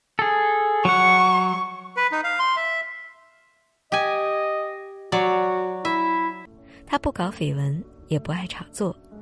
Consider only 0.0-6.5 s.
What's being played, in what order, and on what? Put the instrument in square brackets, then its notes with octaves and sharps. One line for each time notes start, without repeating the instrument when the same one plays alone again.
[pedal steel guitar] G#4 A4
[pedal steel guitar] F#3 F#5 [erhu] C#6
[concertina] B4
D#4
F5
C6
E5
[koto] G4 G#5 [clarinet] D#5
[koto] F#3 C#5 D5 [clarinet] F#4
[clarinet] E4 [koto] E5